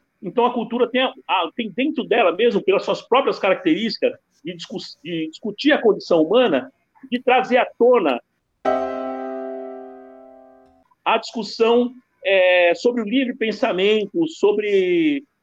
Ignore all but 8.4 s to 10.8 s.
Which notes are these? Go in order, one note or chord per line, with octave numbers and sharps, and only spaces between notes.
C4 G4 D#5 E5 F#5